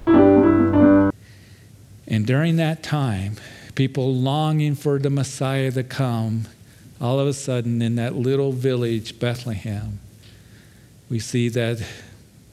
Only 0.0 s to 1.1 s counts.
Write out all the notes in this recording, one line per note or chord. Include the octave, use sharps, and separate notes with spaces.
E4
G2 D4 G4
G2
E4
G2
D4
G2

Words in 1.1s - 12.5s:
And during that time, people longing for the Messiah to come, all of a sudden in that little village, Bethlehem, we see that,